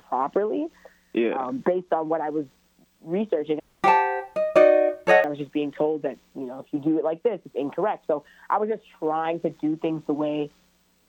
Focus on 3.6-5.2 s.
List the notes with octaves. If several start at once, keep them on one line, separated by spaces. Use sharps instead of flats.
G4 C5 F#5 A5
D#5
D#4 F#4 D5 D#5
A4 C#5 D#5 F#5